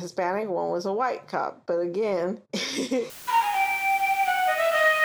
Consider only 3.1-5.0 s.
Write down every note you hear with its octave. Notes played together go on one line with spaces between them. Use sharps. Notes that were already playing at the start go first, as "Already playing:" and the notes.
B5
A#5
G#5
G5
F#5
D#5
E5
D#5